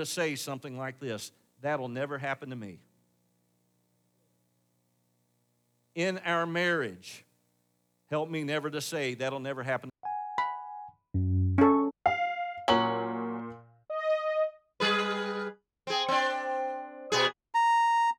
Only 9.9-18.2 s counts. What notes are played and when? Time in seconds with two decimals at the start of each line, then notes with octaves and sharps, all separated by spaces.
10.03 F#5 G#5
10.38 B5
11.14 F#2
11.58 C#4 A4 C#6
12.06 F5
12.68 A#2 F#3 C#4 F#7
13.90 D#5
14.80 G3 G#4 B4
15.87 C4 G#4
16.08 C4 D4
17.12 B2 B3 G#4
17.55 A#5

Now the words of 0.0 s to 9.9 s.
say something like this. That'll never happen to me. In our marriage, help me never to say, that'll never happen